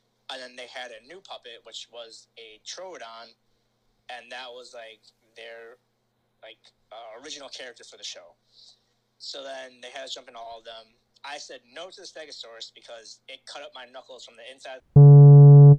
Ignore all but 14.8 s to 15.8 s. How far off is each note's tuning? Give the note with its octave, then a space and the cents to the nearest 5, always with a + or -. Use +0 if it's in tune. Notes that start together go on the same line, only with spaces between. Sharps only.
D3 -45